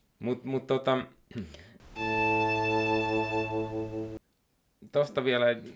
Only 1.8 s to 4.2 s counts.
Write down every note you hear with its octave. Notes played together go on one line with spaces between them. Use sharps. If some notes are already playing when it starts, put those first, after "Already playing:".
A2 A5